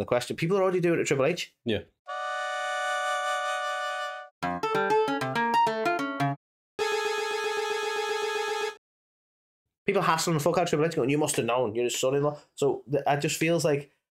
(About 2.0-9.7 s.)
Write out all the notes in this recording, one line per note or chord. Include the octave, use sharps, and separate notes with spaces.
D5 D#5 F#5
F2
A4
G3
A4
C#4
C3
A#3
A#5
A3
F4
C#4
C#3
G#4 A4 G#5